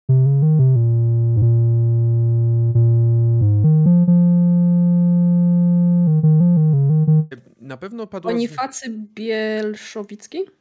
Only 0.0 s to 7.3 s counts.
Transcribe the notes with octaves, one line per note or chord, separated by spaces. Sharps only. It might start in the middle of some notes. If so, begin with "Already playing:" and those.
C3
C#3
D#3
C3
A#2
G#2
A#2
A#2
G#2
D#3
F3
F3
D#3
D#3
F3
D#3
C#3
D#3
D#3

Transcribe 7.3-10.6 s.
Na pewno padła... Bonifacy Bielszowicki?